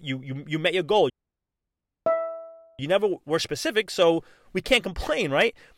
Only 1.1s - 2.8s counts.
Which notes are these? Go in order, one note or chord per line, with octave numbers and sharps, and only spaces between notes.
E5